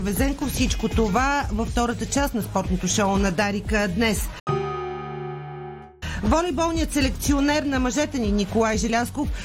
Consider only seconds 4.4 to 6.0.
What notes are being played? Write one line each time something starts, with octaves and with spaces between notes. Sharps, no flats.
D2 G4 D#6